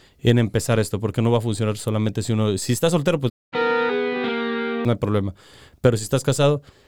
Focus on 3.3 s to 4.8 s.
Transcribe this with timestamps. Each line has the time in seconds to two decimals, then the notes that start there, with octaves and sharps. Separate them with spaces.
3.55 B3 A#4
3.89 G#4
4.24 A#3 G4